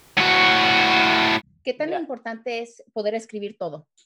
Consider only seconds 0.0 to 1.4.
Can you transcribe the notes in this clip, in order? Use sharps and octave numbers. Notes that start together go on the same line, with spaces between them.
A2 F#4